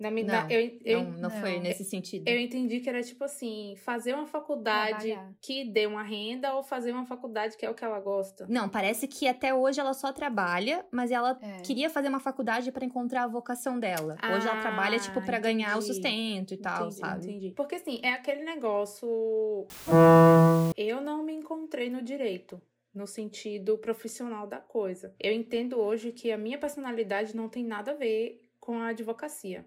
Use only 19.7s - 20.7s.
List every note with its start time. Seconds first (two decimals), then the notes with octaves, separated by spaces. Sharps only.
19.90 E3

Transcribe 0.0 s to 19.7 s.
Na, mi- na- Não, eu, eu, não, não, foi não. nesse sentido. eu entendi que era tipo assim, fazer uma faculdade Trabalhar. que dê uma renda ou fazer uma faculdade que é o que ela gosta. Não, parece que até hoje ela só trabalha, mas ela É. queria fazer uma faculdade pra encontrar a vocação dela. hoje ela Ah, trabalha, tipo, pra ganhar o sustento e tal, entendi, sabe? Entendi. Porque assim, é aquele negócio.